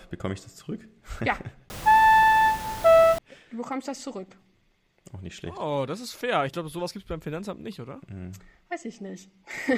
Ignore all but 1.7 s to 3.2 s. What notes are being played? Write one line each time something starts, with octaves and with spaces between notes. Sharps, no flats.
A5
E5